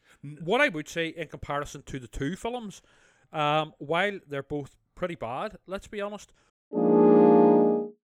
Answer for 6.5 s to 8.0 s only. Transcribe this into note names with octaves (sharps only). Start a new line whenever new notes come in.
F3 G#3 A#3 D4 D#4 G#4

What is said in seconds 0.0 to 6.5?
what I would say in comparison to the two films, um, while they're both pretty bad, let's be honest,